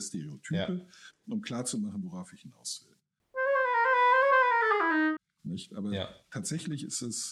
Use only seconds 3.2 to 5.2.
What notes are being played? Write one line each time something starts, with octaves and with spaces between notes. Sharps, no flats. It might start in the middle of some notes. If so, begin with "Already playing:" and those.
C5
C#5
C5
B4
A#4
C5
B4
C5
C#5
C5
B4
A#4
A4
G#4
E4
D#4